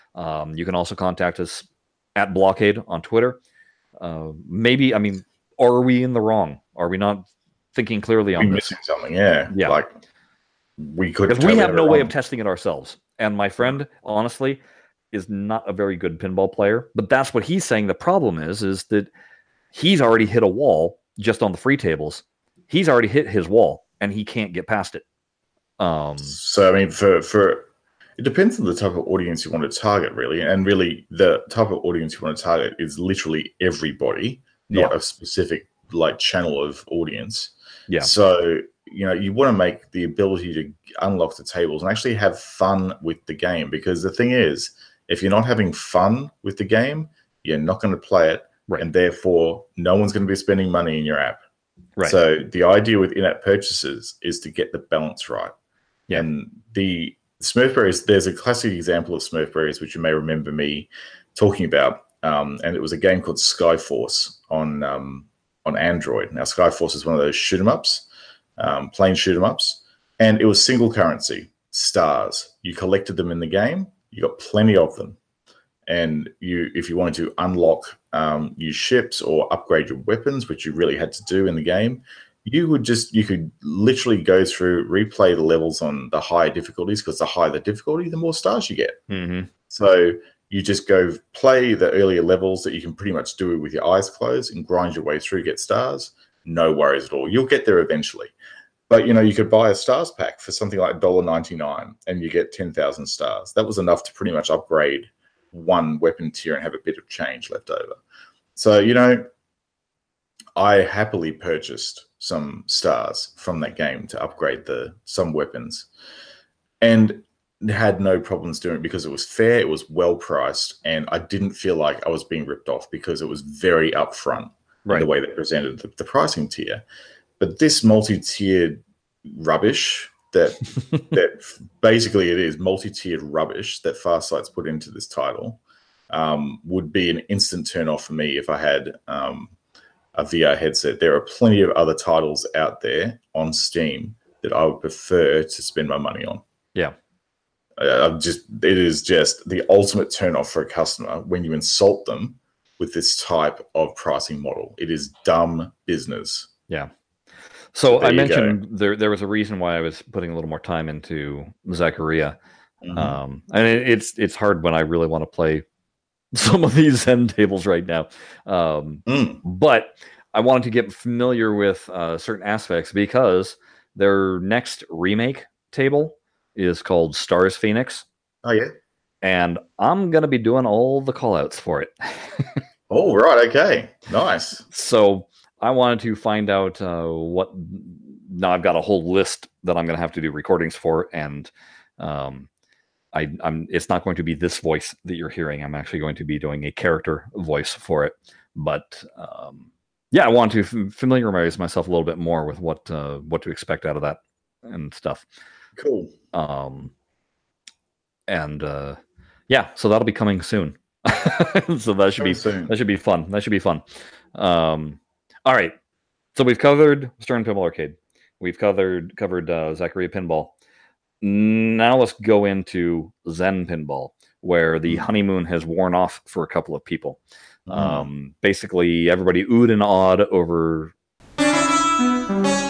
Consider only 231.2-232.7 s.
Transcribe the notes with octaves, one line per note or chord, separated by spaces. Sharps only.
C#4 D4
E4
E4
B3
G3
C#4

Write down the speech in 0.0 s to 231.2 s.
Um, you can also contact us at blockade on Twitter. Uh, maybe, I mean, are we in the wrong? Are we not thinking clearly on this? missing something. Yeah. Yeah. Like, we could. because we have no way of testing it ourselves. And my friend, honestly, is not a very good pinball player. But that's what he's saying. The problem is, is that he's already hit a wall just on the free tables. He's already hit his wall, and he can't get past it. Um, So I mean, for for it depends on the type of audience you want to target, really, and really the type of audience you want to target is literally everybody, not a specific like channel of audience. Yeah. So you know you want to make the ability to unlock the tables and actually have fun with the game because the thing is, if you're not having fun with the game, you're not going to play it, Right. and therefore no one's going to be spending money in your app. Right. So the idea with in-app purchases is to get the balance right. Yeah. And the Smurfberries, there's a classic example of Smurfberries, which you may remember me talking about. Um, and it was a game called Skyforce on um, on Android. Now, Skyforce is one of those shoot 'em ups, um, plain shoot 'em ups, and it was single currency stars. You collected them in the game. You got plenty of them, and you, if you wanted to unlock um, new ships or upgrade your weapons, which you really had to do in the game, you would just you could literally go through replay the levels on the higher difficulties because the higher the difficulty, the more stars you get. Mm-hmm. So you just go play the earlier levels that you can pretty much do with your eyes closed and grind your way through, get stars. No worries at all. You'll get there eventually. But you know, you could buy a stars pack for something like $1.99 and you get 10,000 stars. That was enough to pretty much upgrade one weapon tier and have a bit of change left over. So, you know, I happily purchased some stars from that game to upgrade the some weapons. And had no problems doing it because it was fair, it was well priced, and I didn't feel like I was being ripped off because it was very upfront in Right. the way they presented the, the pricing tier. But this multi-tiered rubbish that that basically it is multi-tiered rubbish that Farsight's put into this title um, would be an instant turn off for me if I had um, a VR headset. There are plenty of other titles out there on Steam that I would prefer to spend my money on. Yeah. I'm just it is just the ultimate turn off for a customer when you insult them with this type of pricing model. It is dumb business. Yeah. So There I mentioned there there was a reason why I was putting a little more time into Zaccaria. Mhm. Um, and it, it's it's hard when I really want to play some of these Zen tables right now. Um, Mm. but I wanted to get familiar with uh, certain aspects because their next remake table is called Stars Phoenix, Oh yeah. and I'm gonna be doing all the callouts for it. Oh right. Okay. Nice. so I wanted to find out uh, what. Now I've got a whole list that I'm going to have to do recordings for, and um, I, I'm. It's not going to be this voice that you're hearing. I'm actually going to be doing a character voice for it. But um, yeah, I want to f- familiarize myself a little bit more with what uh, what to expect out of that and stuff. Cool. Um, and uh, yeah, so that'll be coming soon. so that should be soon. that should be fun. That should be fun. Um, all right. So we've covered Stern Pinball Arcade. We've covered covered uh, Zaccaria Pinball. Now let's go into Zen Pinball, where the Mhm. honeymoon has worn off for a couple of people. Mhm. Um, basically, everybody oohed and awed over